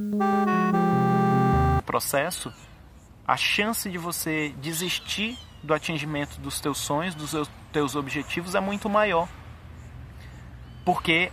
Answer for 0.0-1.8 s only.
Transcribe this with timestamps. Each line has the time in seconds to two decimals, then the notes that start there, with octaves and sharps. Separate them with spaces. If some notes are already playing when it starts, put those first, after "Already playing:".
Already playing: G#3
0.13 G#3
0.20 G4
0.33 G#3
0.46 F#4
0.53 F3
0.73 F3 G4
0.93 C3
1.13 G#3
1.33 C3
1.53 D#2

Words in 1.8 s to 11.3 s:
processo, a chance de você desistir do atingimento dos teus sonhos, dos teus objetivos é muito maior. Porque